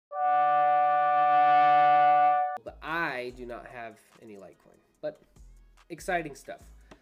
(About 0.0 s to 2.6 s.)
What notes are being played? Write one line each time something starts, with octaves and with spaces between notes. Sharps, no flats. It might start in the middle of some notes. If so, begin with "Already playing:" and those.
D5 F#5